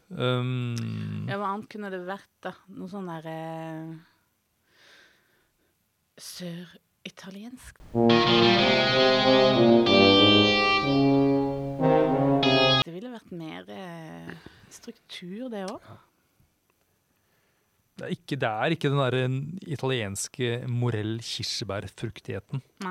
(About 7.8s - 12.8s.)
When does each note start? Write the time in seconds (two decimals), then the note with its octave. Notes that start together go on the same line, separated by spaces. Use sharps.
7.94 A#2
8.10 D#3
8.27 A#2 F3
8.42 G3
8.58 C3 G#3
8.91 C3
9.23 C3
9.55 A#2
9.87 G2 G4
10.19 G#2
10.83 C#3
11.79 C3 D#3
12.11 C#3
12.43 C3 G#4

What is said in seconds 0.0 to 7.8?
Um, Ja, hva annet kunne det vært, da? Noe sånn derre Søritaliensk.